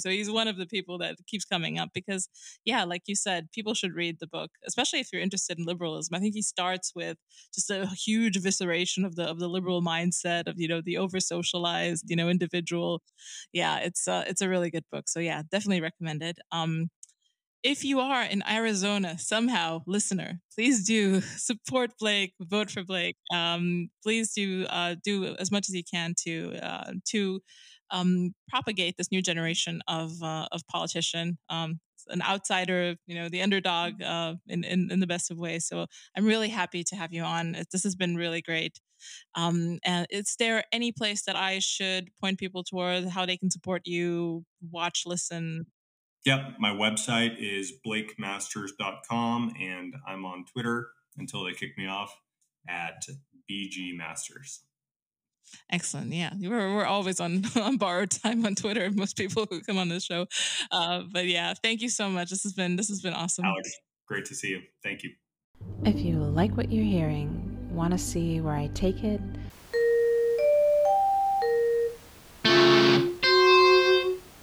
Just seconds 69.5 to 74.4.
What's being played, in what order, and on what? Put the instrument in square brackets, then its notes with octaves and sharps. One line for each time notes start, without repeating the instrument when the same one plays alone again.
[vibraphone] A#4
D5
G5
A#4
[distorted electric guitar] C#3 A3 [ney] F4
[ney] F#4 [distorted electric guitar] C5